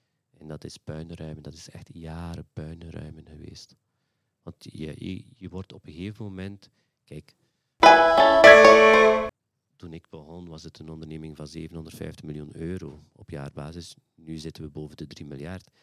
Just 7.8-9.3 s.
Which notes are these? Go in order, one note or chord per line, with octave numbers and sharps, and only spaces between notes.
E4 B4 G#5
C#4 A4
A3 D5 E5 G#6
C#5
C5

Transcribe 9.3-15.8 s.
toen ik begon was het een onderneming van 750 miljoen euro op jaarbasis. Nu zitten we boven de 3 miljard.